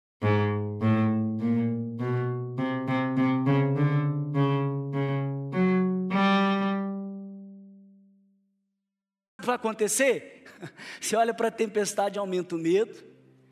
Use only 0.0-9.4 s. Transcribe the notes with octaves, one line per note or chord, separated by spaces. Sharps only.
G#2
A2
A#2
B2
C3
C3
C3
C#3
D3
C#3
C#3
F#3
G3